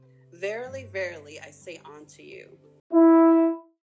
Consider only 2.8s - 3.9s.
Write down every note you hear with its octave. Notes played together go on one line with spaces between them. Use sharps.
E4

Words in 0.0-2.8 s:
Verily, verily, I say unto you,